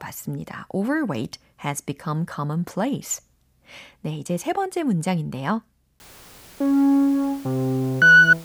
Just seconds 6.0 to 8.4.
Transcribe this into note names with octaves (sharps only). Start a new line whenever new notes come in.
C#4
C3
E3 F#6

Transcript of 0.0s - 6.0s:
봤습니다. overweight has become commonplace. 네, 이제 세 번째 문장인데요.